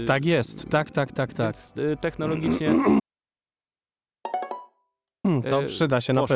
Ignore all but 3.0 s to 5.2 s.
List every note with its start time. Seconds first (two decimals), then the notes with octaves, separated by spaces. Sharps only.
4.25 A#5
4.34 F#5
4.42 C#5
4.51 B5